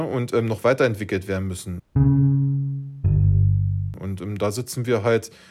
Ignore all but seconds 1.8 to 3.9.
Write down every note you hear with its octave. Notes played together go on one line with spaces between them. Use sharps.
C#3
G1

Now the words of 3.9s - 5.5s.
Und ähm, da sitzen wir halt